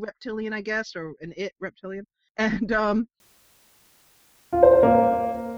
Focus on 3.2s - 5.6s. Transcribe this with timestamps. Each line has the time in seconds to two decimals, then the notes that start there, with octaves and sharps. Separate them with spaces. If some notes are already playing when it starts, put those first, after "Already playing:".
4.53 F4
4.63 C5
4.73 C5
4.83 A#3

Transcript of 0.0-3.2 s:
reptilian, I guess, or an it reptilian. And um,